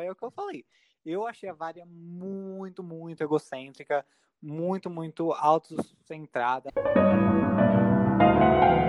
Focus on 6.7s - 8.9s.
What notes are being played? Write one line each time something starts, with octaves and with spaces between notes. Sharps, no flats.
C#5
D5
G2 C#5 D#5
A1
A1
G2
A#2 D5 E5
C2
C2
C2
D2 D#5 F5
D2
E5 F#5
D2 F#5
F5 G5
E3